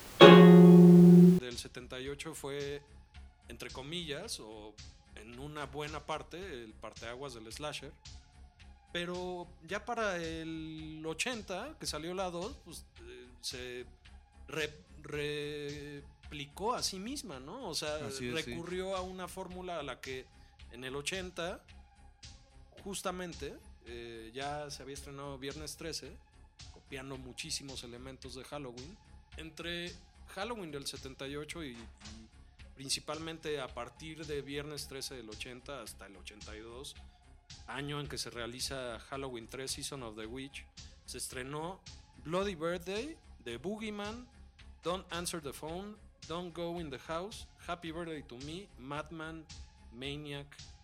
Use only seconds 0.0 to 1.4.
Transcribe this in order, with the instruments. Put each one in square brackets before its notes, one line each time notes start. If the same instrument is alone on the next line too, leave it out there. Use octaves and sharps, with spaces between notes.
[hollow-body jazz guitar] F3 F#4 G#4 C#5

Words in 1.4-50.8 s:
del 78 fue, entre comillas, o en una buena parte, el parteaguas del slasher. Pero ya para el 80, que salió la 2, pues eh, se re- replicó a sí misma, ¿no? O sea, sí. recurrió a una fórmula a la que en el 80, justamente, eh, ya se había estrenado Viernes 13, copiando muchísimos elementos de Halloween. Entre Halloween del 78 y, y principalmente a partir de Viernes 13 del 80 hasta el 82, año en que se realiza Halloween 3 Season of the Witch, se estrenó Bloody Birthday, The Boogeyman, Don't Answer the Phone, Don't Go in the House, Happy Birthday to Me, Madman, Maniac,